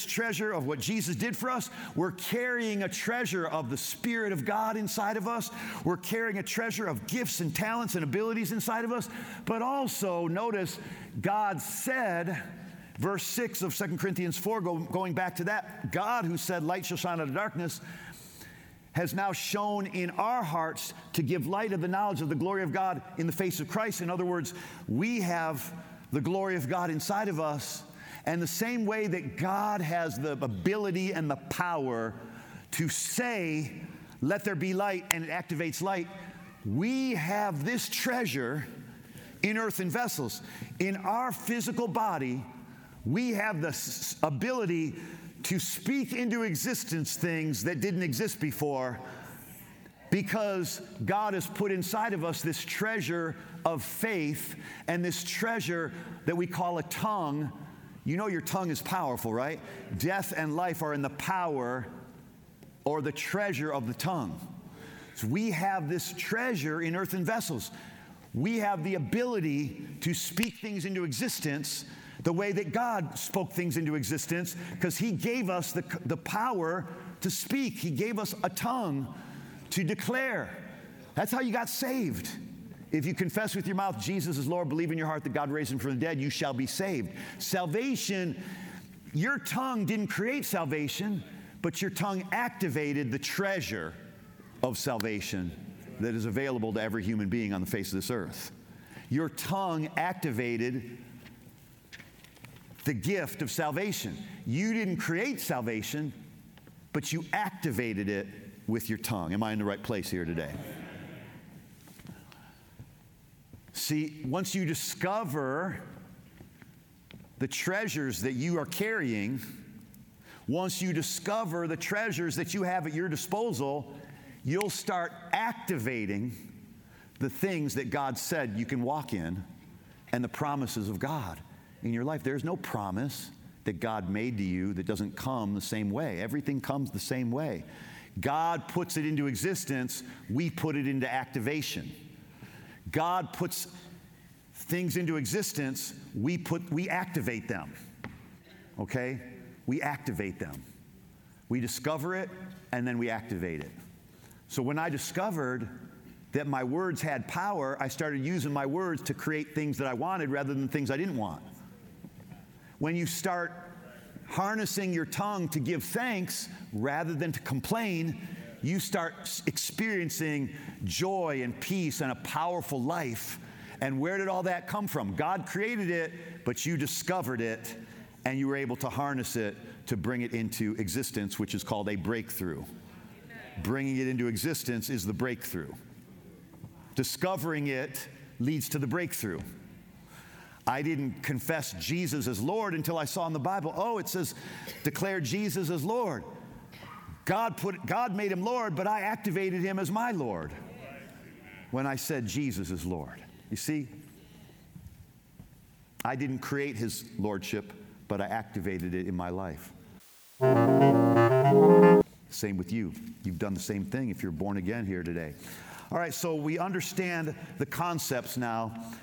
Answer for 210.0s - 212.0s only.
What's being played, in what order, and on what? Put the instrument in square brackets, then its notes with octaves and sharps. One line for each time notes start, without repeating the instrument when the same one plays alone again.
[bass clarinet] C3 [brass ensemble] F#3 A#3 C#4 F4
[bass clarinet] A#2
C3
C#3
A#2
A#2
C3
[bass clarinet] C#3 [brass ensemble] F#3 C4 D#4 G#4
[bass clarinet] C#3
D#3
F3
F3